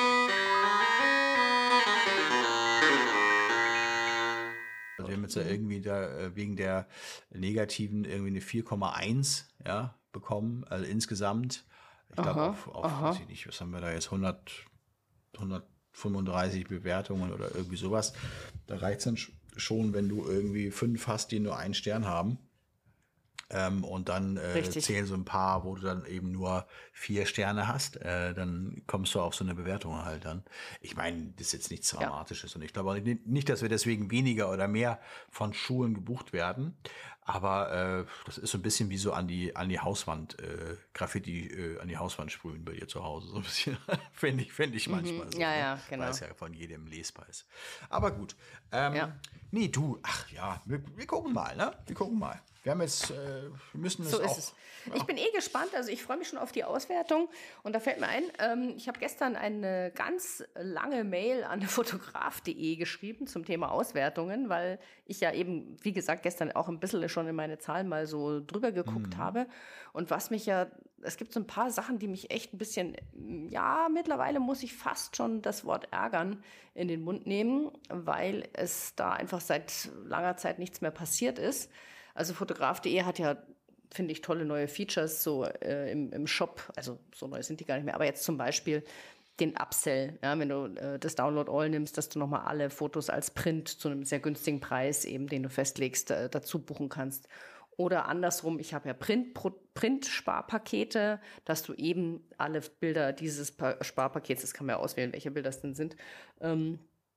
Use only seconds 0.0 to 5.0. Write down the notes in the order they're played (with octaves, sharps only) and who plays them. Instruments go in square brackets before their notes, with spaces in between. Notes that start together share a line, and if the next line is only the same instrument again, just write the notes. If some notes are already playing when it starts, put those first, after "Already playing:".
Already playing: [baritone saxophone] B3
[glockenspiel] B6
[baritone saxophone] G3 [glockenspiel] A#6
[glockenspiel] G#6
B5
D#6
[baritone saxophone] G#3 [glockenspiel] G6
[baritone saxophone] A#3 [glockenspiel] G#6
[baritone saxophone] C#4 [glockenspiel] A#6
[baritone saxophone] B3 [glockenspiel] B6
[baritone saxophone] B3
A#3
G#3
A#3
[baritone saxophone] G3 [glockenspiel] C#7
[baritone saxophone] D#3
B2
A#2
[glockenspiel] B6
[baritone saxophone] D#3 [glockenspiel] A#6
[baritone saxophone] C#3
B2
A#2
[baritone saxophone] G#2 [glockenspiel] B6
[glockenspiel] A#6
G6
G#6
[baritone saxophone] A#2
[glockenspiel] B6
C#7
D#7
C#7
B6
C#7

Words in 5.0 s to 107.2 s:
Also wir haben jetzt ja irgendwie da äh, wegen der negativen irgendwie eine 4,1 ja, bekommen, also insgesamt. Ich glaube auf, auf weiß ich nicht, was haben wir da jetzt 100, 135 Bewertungen oder irgendwie sowas. Da reicht es dann sch- schon, wenn du irgendwie fünf hast, die nur einen Stern haben. Ähm, und dann äh, Richtig. zählen so ein paar, wo du dann eben nur vier Sterne hast, äh, dann kommst du auf so eine Bewertung halt dann. Ich meine, das ist jetzt nichts Ja. Dramatisches und ich glaube auch nicht, dass wir deswegen weniger oder mehr von Schulen gebucht werden, aber äh, das ist so ein bisschen wie so an die an die Hauswand äh, Graffiti äh, an die Hauswand sprühen bei dir zu Hause so ein bisschen finde ich finde ich manchmal so, Mhm. Ja, ne? ja, genau. weil es ja von jedem lesbar ist. Aber gut, ähm, Ja. nee du, ach ja, wir, wir gucken mal, ne? Wir gucken mal. Wir haben jetzt, äh, müssen das So auch. ist es. Ich bin eh gespannt, also ich freue mich schon auf die Auswertung. Und da fällt mir ein, ähm, ich habe gestern eine ganz lange Mail an fotograf.de geschrieben zum Thema Auswertungen, weil ich ja eben, wie gesagt, gestern auch ein bisschen schon in meine Zahlen mal so drüber geguckt habe. Und was mich ja, es gibt so ein paar Sachen, die mich echt ein bisschen, ja, mittlerweile muss ich fast schon das Wort ärgern in den Mund nehmen, weil es da einfach seit langer Zeit nichts mehr passiert ist. Also fotograf.de hat ja, finde ich, tolle neue Features so äh, im, im Shop. Also so neu sind die gar nicht mehr. Aber jetzt zum Beispiel den Upsell, ja, wenn du äh, das Download All nimmst, dass du nochmal alle Fotos als Print zu einem sehr günstigen Preis, eben den du festlegst, äh, dazu buchen kannst. Oder andersrum, ich habe ja Print-Sparpakete, dass du eben alle Bilder dieses Pa- Sparpakets, das kann man ja auswählen, welche Bilder es denn sind, ähm,